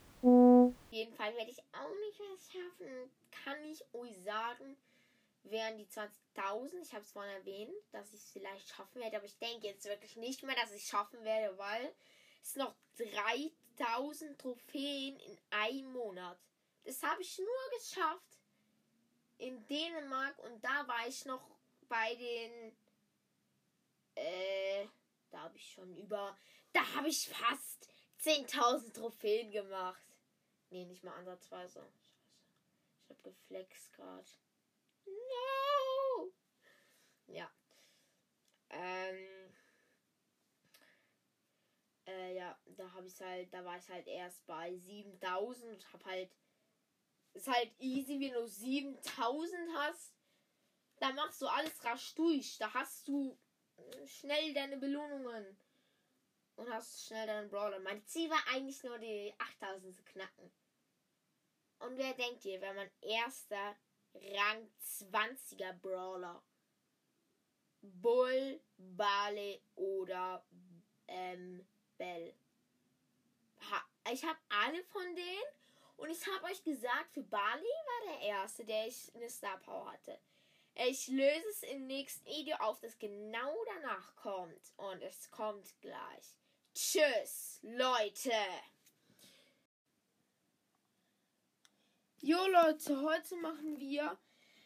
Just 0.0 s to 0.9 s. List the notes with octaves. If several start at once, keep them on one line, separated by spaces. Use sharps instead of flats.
B3